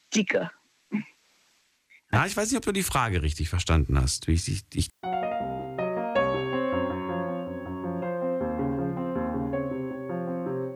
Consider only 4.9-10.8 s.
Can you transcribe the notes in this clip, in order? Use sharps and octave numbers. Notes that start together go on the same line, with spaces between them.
F#3 F#5
F5
A#3 D#5
F5
C2
C3
F#3 D#5
A#3
C2 C#5
C3
C4
F#2
F#2
F3
C4
F#2
F#2
F3
F3 C5
C4
D#2
C#3
F3
C4
D#2
C#3
C4 C#5
C3
C3
F3
C4
C3